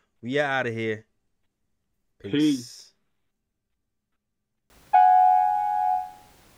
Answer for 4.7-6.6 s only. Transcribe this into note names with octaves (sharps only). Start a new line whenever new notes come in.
F#5 G#5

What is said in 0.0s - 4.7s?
We are out of here. Peace.